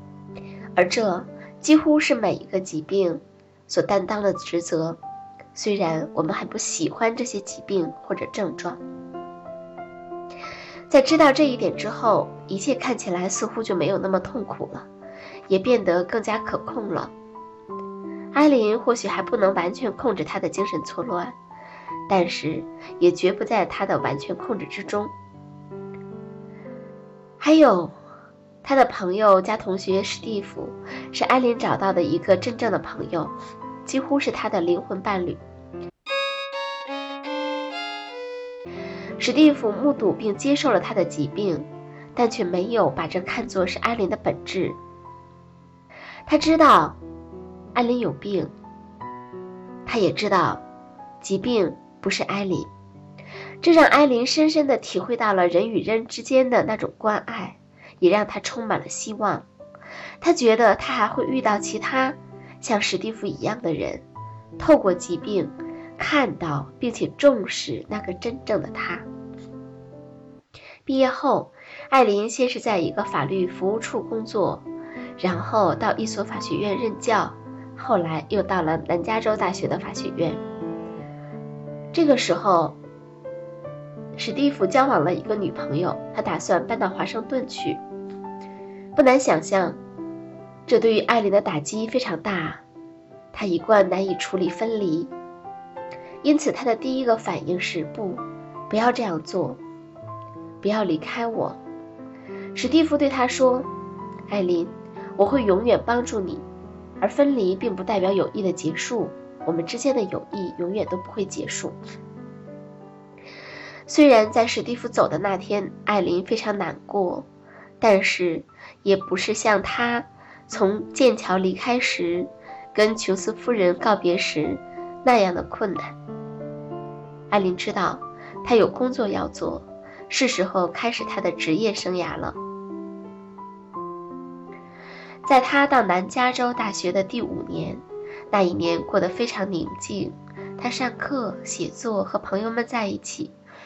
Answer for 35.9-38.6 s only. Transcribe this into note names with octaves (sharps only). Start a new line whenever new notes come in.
C#5 D#6
C#5 A#5
C#4 D#5
D4 C5
G#4 F5
B4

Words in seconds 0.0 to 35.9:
而这几乎是每一个疾病所担当的职责。虽然我们很不喜欢这些疾病或者症状，在知道这一点之后，一切看起来似乎就没有那么痛苦了，也变得更加可控了。艾琳或许还不能完全控制她的精神错乱，但是也绝不在他的完全控制之中。还有，他的朋友加同学史蒂夫是艾琳找到的一个真正的朋友，几乎是他的灵魂伴侣。